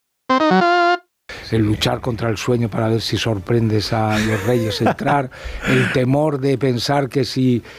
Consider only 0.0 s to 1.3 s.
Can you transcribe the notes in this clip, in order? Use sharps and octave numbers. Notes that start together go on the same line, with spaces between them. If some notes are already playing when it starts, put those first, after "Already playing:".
C4
D#4
F#3
F4